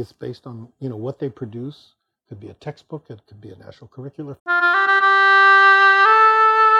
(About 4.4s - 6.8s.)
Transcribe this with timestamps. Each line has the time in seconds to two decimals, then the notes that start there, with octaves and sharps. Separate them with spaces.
4.48 F4
4.61 F4
4.74 G4
4.87 G4
5.01 G4
6.05 A4